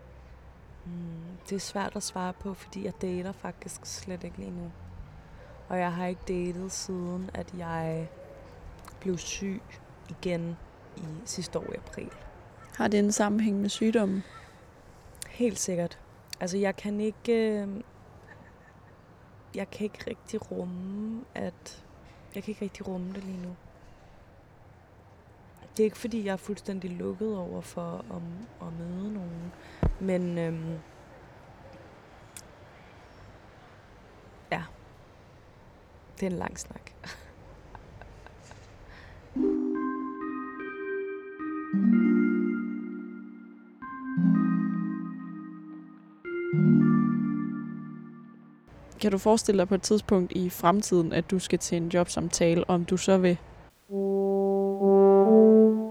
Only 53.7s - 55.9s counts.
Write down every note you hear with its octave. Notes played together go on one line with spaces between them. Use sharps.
G3
G3
A3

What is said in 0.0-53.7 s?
Mm, det er svært at svare på, fordi jeg dater faktisk slet ikke lige nu. Og jeg har ikke datet siden, at jeg blev syg igen i sidste år i april. Har det en sammenhæng med sygdommen? Helt sikkert. Altså, jeg kan ikke... Øh, jeg kan ikke rigtig rumme, at... Jeg kan ikke rigtig rumme det lige nu. Det er ikke, fordi jeg er fuldstændig lukket over for at, at møde nogen. Men øhm, ja, det er en lang snak. Kan du forestille dig på et tidspunkt i fremtiden, at du skal til en jobsamtale, om du så vil